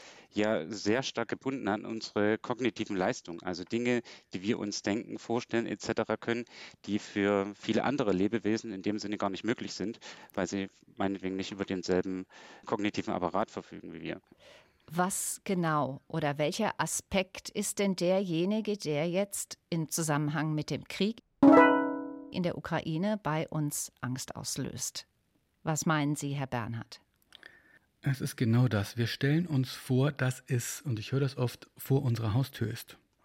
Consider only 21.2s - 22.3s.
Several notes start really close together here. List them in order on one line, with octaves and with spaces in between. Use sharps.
C#4 D#4 E5 B4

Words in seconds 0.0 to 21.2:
ja sehr stark gebunden an unsere kognitiven Leistungen, also Dinge, die wir uns denken, vorstellen etc. können, die für viele andere Lebewesen in dem Sinne gar nicht möglich sind, weil sie meinetwegen nicht über denselben kognitiven Apparat verfügen wie wir. Was genau oder welcher Aspekt ist denn derjenige, der jetzt im Zusammenhang mit dem Krieg